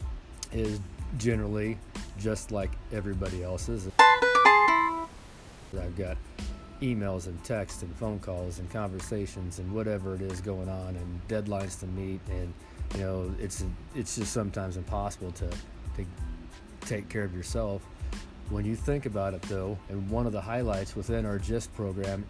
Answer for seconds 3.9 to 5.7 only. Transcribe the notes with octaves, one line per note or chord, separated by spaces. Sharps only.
B4 A5 C6
B4
D6
G#4 A5 C6
E4